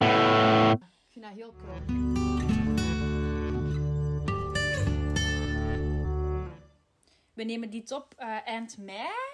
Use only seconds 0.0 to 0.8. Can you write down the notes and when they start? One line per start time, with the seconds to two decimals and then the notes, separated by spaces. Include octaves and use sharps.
0.01 A2 B3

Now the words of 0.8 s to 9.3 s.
Ik vind dat heel krom. We nemen dit op eh, eind mei.